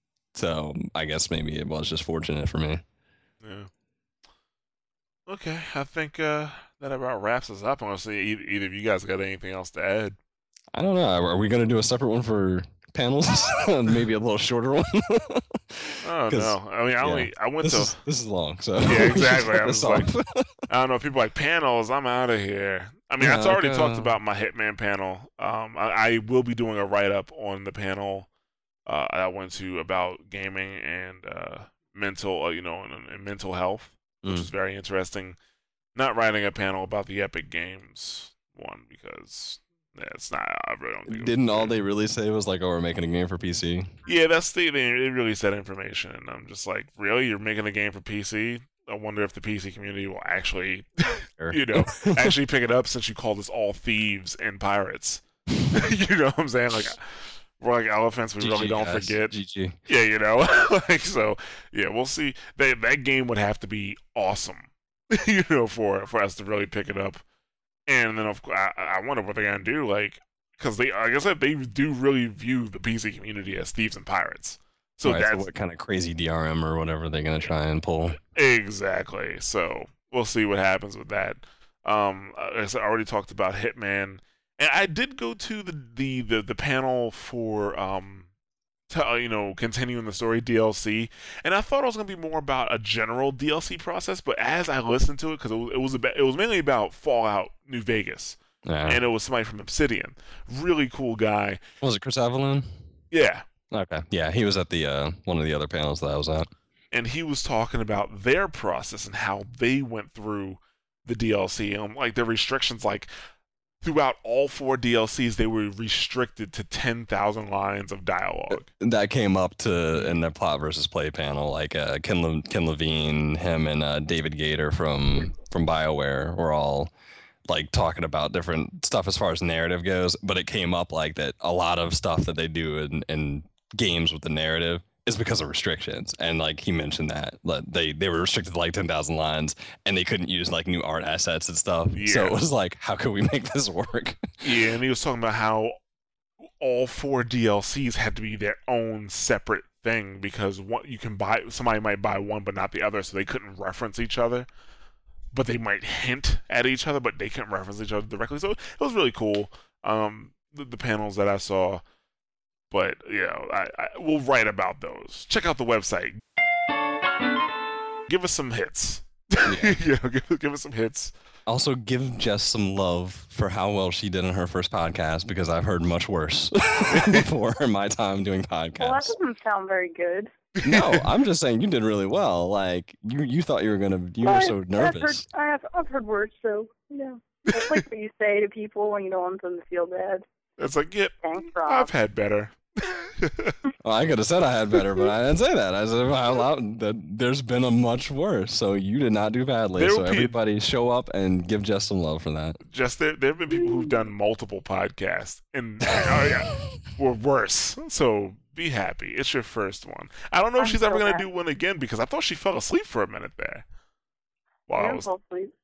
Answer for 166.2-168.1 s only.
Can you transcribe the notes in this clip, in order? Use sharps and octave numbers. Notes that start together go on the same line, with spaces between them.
F5
D4 A4 C#5
F#4 C#5 C6 F6
B3 C#4 D4 A4 B4
D#4 C6
A4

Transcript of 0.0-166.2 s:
So I guess maybe it was just fortunate for me. Yeah. Okay, I think uh, that about wraps us up. I want to see either, either of you guys got anything else to add. I don't know. Are we going to do a separate one for panels? maybe a little shorter one. Oh no! I mean, I yeah, only I went this to is this is long, so Yeah, exactly. I was like- I don't know. People like panels. I'm out of here. I mean, Yeah, I already like, talked uh, about my Hitman panel. Um, I, I will be doing a write up on the panel uh, I went to about gaming and uh, mental, uh, you know, and, and mental health, which Mm. is very interesting. Not writing a panel about the Epic Games one because yeah, it's not. I really don't think. Didn't all they really say was like, "Oh, we're making a game for PC"? Yeah, that's the they really said information, and I'm just like, really, you're making a game for PC? I wonder if the PC community will actually, Or- you know, actually pick it up since you called us all thieves and pirates. you know what I'm saying? Like, we're like elephants. We really don't guys. forget. GG. Yeah, you know, like so. Yeah, we'll see. That that game would have to be awesome, you know, for for us to really pick it up. And then of course, I, I wonder what they're gonna do, like, because they, like I said, they do really view the PC community as thieves and pirates. So Right, that's what kind of crazy DRM or whatever they're gonna try and pull. exactly. So we'll see what happens with that. Um, as I already talked about Hitman, and I did go to the the the, the panel for um, to, uh, you know, continuing the story DLC, and I thought it was gonna be more about a general DLC process, but as I listened to it, because it was it was about, it was mainly about Fallout New Vegas, Yeah. and it was somebody from Obsidian, really cool guy. was it Chris Avellone? Yeah, Okay. Yeah, he was at the uh, one of the other panels that I was at. and he was talking about their process and how they went through the DLC and like the restrictions like throughout all four DLCs they were restricted to 10,000 lines of dialogue. That came up to in the plot versus play panel. Like uh, Ken, Le- Ken Levine, him, and uh, David Gaider from from Bioware were all like talking about different stuff as far as narrative goes. But it came up like that a lot of stuff that they do in, in games with the narrative is because of restrictions. And like he mentioned that like, they they were restricted to like ten thousand lines, and they couldn't use like new art assets and stuff. So it was like, how could we make this work? Yeah, and he was talking about how all four DLCs had to be their own separate thing because what you can buy somebody might buy one but not the other so they couldn't reference each other. But they might hint at each other, but they couldn't reference each other directly. So it was really cool. Um, the, the panels that I saw, but you know, I, I we'll write about those. Check out the website.